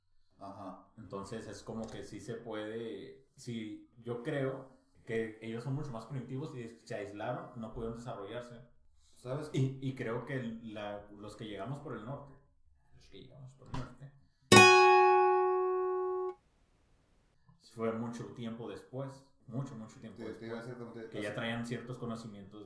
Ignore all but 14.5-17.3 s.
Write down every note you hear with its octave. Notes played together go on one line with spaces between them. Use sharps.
F#4 G#5